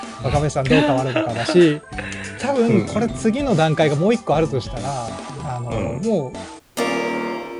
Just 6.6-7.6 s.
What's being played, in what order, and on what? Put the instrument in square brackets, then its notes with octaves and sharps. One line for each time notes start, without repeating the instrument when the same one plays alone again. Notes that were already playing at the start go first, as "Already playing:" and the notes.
[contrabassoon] D#1 [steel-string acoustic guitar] E2 C#4 A#4 [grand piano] A#3 D5 F5 [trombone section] F4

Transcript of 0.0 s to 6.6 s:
若林さんどう変わるのかだし多分これ次の段階がもう一個あるとしたらあの、うん。もう